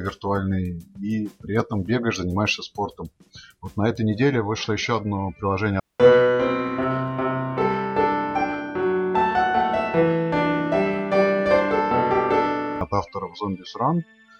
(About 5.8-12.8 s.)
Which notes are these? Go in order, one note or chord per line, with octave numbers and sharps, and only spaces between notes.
B2 B4
C4
C3
C3
G3 A4
D4 A4
D4 G5
F#3
A3 A5
F#5
A3 F#5
E5
E3
D4
G3 E5
G3 D5
D5
D4 C5
A4
B2 A4
G4
D4 A4